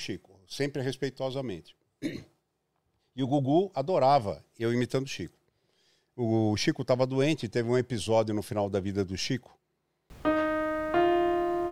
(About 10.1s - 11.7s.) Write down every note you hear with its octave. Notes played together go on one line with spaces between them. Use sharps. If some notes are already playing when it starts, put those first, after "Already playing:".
D#4
F4